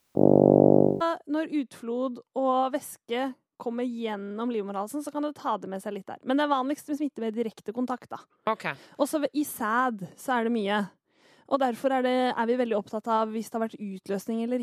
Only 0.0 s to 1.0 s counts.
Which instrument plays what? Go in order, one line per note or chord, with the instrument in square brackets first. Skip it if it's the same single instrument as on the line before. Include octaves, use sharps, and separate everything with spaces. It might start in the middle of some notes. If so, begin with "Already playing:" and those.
[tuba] G1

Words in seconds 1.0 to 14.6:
når utflod og væske kommer gjennom livmorhalsen, så kan du ta det med seg litt der. Men det er vanligst med smitte med direkte kontakt, da. Ok. Også så i sæd så er det mye. Og derfor er, det, er vi veldig opptatt av hvis det har vært utløsning eller